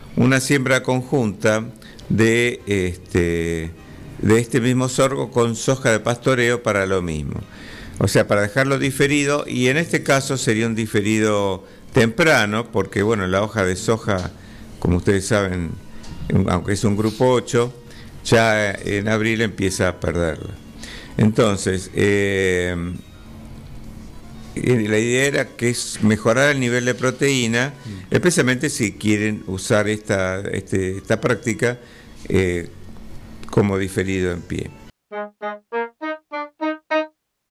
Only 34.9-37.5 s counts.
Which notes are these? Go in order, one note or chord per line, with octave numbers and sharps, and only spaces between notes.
G#3
G#3
A#3
D#4
D4
D#4
D#4